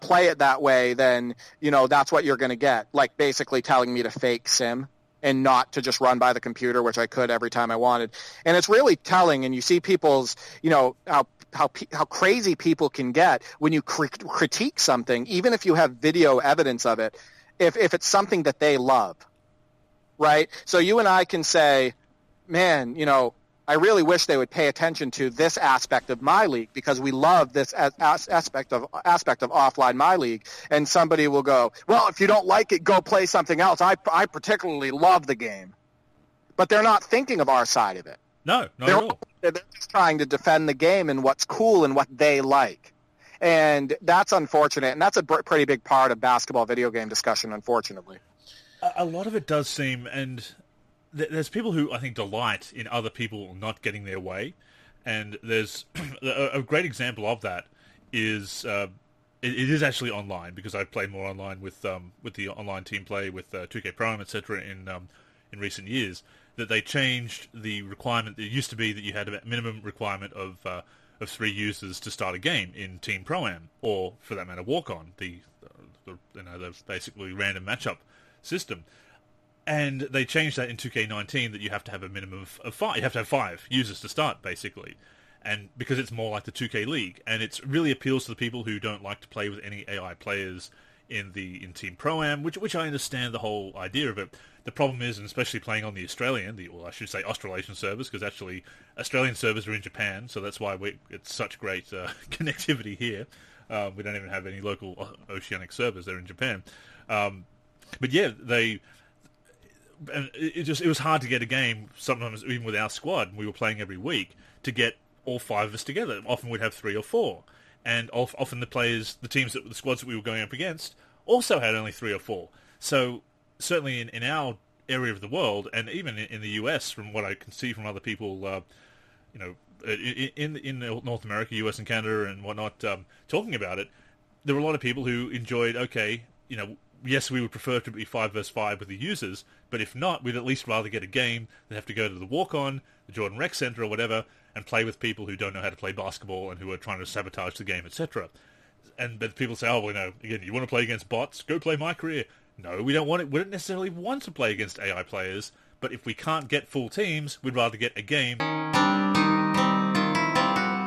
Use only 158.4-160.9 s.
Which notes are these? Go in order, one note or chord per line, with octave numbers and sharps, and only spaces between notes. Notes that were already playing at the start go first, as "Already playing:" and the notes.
Already playing: D#3 C#4
G3 C4 D4
D#3 D#4
G3 C4
D#3 F4
E4
G3 C4 F4
F#4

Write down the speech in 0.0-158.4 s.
to play it that way, then, you know, that's what you're going to get. Like basically telling me to fake sim and not to just run by the computer, which I could every time I wanted. And it's really telling. And you see people's, you know, how how how crazy people can get when you critique something, even if you have video evidence of it. If if it's something that they love, right? So you and I can say, man, you know, I really wish they would pay attention to this aspect of my league because we love this as, aspect of aspect of offline my league. And somebody will go, well, if you don't like it, go play something else. I I particularly love the game, but they're not thinking of our side of it. No, not they're, at all. They're just trying to defend the game and what's cool and what they like. And that's unfortunate, and that's a pretty big part of basketball video game discussion, unfortunately. A lot of it does seem, and there's people who I think delight in other people not getting their way, and there's a, great example of that is uh, it, it is actually online because I've played more online with um, with the online team play with uh, 2K Prime etc. in um, in recent years. That they changed the requirement. It used to be that you had a minimum requirement of uh, of three users to start a game in Team Pro Am, or for that matter, Walk On, the, the you know the basically random matchup system and they changed that in 2K19 that you have to have a minimum of, five. You have to have five users to start, basically, and because it's more like the 2K League, and it really appeals to the people who don't like to play with any AI players in the in Team Pro Am, which which I understand the whole idea of it. The problem is, and especially playing on the Australian, the well, I should say Australasian servers, because actually Australian servers are in Japan, so that's why we, it's such great uh, connectivity here. Um, we don't even have any local oceanic servers; they're in Japan. Um, but yeah, they and it just it was hard to get a game sometimes even with our squad we were playing every week to get all five of us together. Often we'd have three or four. And often the players the teams that the squads that we were going up against also had only three or four. So certainly in, in our area of the world and even in, in the US from what I can see from other people uh, you know in in North America US and Canada and whatnot um, talking about it there were a lot of people who enjoyed okay you know yes, we would prefer to be five versus five with the users, but if not, we'd at least rather get a game than have to go to the walk on, the Jordan Rec Center or whatever, and play with people who don't know how to play basketball and who are trying to sabotage the game, etc. And but people say, oh, well, no, again, you want to play against bots? Go play my career. No, we don't want it. We don't necessarily want to play against AI players. But if we can't get full teams, we'd rather get a game